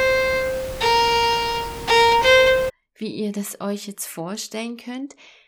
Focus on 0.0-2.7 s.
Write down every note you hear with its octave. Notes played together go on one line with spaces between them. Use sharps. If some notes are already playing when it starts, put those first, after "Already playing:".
Already playing: C5
A#4
A#4
C5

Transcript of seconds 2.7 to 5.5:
wie ihr das euch jetzt vorstellen könnt.